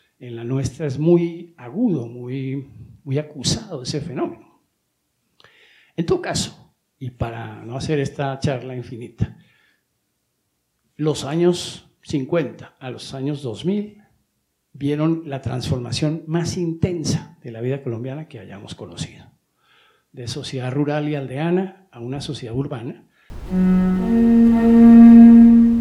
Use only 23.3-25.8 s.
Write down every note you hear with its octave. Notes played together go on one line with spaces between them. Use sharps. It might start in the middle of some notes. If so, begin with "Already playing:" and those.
F#3
A#3
A#3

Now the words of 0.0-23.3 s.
en la nuestra es muy agudo, muy, muy acusado ese fenómeno. En tu caso, y para no hacer esta charla infinita, los años 50 a los años 2000 vieron la transformación más intensa de la vida colombiana que hayamos conocido. De sociedad rural y aldeana a una sociedad urbana,